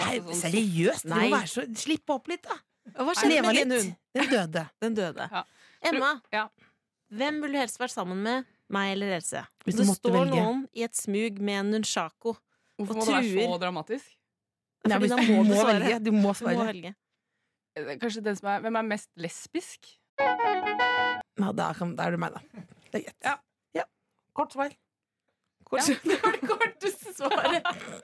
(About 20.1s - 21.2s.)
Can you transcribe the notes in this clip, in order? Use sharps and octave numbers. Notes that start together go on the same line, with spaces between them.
C#5 G#5
B4 F#5
A#4
G#4 F#5
F#4
G#4 G#5
B4 F#5
F#5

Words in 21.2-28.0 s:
Ja, da, kan, da er det meg, da. Det er greit. Ja. Ja. Kort svar. Kort, det var det korteste svaret